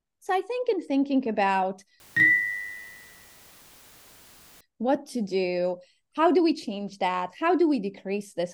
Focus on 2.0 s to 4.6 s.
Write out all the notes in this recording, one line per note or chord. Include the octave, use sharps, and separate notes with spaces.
A#6 B6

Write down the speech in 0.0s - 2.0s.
so i think in thinking about